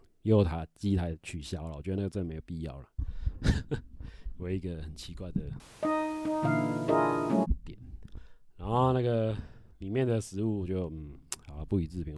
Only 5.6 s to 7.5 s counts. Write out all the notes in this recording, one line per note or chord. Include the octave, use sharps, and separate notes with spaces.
D#4 D#5
D#4
A#2 D3 E3 E4 F5
D4 E4 F4 G#4 A#4 D#5
F#3 G3 A3 C#4 E4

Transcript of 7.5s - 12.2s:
点，然后那个里面的食物就嗯。啊，不予置评。